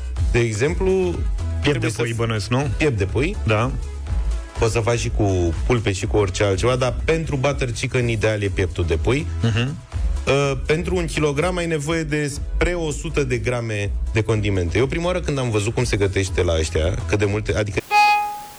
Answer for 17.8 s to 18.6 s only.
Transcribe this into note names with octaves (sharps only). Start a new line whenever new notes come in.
G#4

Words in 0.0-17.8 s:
de exemplu... Piept de pui bănuiesc, nu? Piept de pui. Da. Poți să faci și cu pulpe și cu orice altceva, dar pentru butter chicken ideal e pieptul de pui. Uh-huh. Uh, pentru un kilogram ai nevoie de spre 100 de grame de condimente. Eu prima oară când am văzut cum se gătește la ăștia, cât de multe, adică